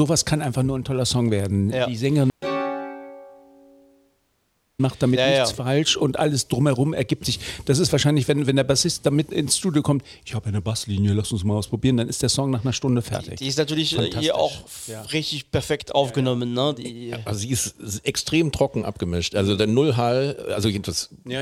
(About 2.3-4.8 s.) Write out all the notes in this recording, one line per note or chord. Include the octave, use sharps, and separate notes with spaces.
C#4 G4 F#5 A5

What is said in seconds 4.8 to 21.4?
macht damit Ja, nichts ja. falsch und alles drumherum ergibt sich. Das ist wahrscheinlich, wenn, wenn der Bassist damit ins Studio kommt, ich habe eine Basslinie, lass uns mal ausprobieren, dann ist der Song nach einer Stunde fertig. die ist natürlich äh, hier auch Ja. richtig perfekt aufgenommen. Ne? Die, Also sie ist ist extrem trocken abgemischt. Also der Nullhall, also jedenfalls Ja,